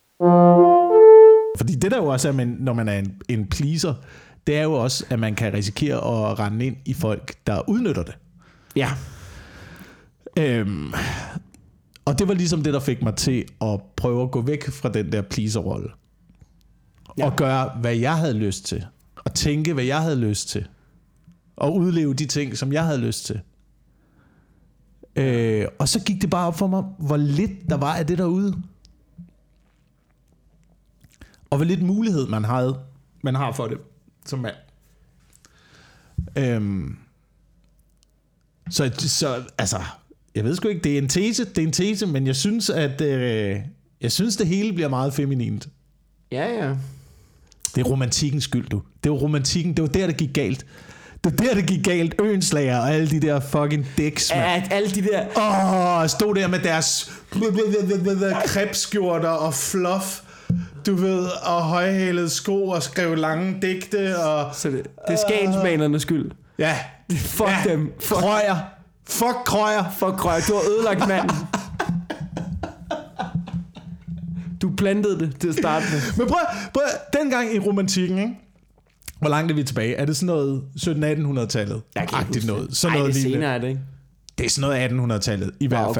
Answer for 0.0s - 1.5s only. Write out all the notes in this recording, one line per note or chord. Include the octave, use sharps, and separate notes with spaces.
F3
F4
A4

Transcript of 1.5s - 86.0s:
Fordi det der jo også er, man, når man er en, en pleaser, det er jo også, at man kan risikere at rende ind i folk, der udnytter det. Ja. Øhm, og det var ligesom det, der fik mig til at prøve at gå væk fra den der pleaser-rolle. Ja. Og gøre, hvad jeg havde lyst til. Og tænke, hvad jeg havde lyst til. Og udleve de ting, som jeg havde lyst til. Øh, og så gik det bare op for mig, hvor lidt der var af det derude. Og hvor lidt mulighed man havde, man har for det som mand. Øhm, så, så altså, jeg ved sgu ikke, det er en tese, det er en tese, men jeg synes, at øh, jeg synes, det hele bliver meget feminint. Ja, ja. Det er romantikkens skyld, du. Det var romantikken, det var der, det gik galt. Det der, det gik galt. Øenslager og alle de der fucking dicks, mand. At alle de der... Åh, oh, stod der med deres krebsskjorter og fluff, du ved, og højhælede sko og skrev lange digte og... Så det, det er skagensmanernes skyld. Ja, Fuck ja. dem. Fuck, krøjer. Fuck krøjer. fuck krøj. Du har ødelagt manden. Du plantede det til at starte med. Men prøv, prøv, dengang i romantikken, ikke? Hvor langt er vi tilbage? Er det sådan noget 1700-1800-tallet? Jeg kan ikke noget. det. Sådan Ej, noget det er senere, er det ikke? Det er sådan noget 1800-tallet, i hvert okay.